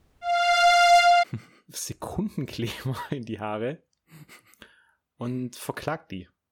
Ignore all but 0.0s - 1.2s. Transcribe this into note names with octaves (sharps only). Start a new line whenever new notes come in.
F5